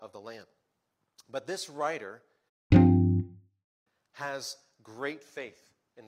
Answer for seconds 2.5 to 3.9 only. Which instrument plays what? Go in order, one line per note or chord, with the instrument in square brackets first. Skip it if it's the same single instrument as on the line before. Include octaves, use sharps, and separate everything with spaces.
[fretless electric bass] G2 F3 C4